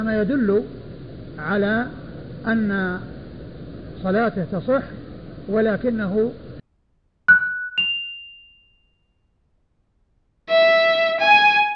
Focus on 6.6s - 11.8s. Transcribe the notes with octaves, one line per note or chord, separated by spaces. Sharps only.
F#6
F7
E5
G#5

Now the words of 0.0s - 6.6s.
ما يدل على أن صلاته تصح ولكنه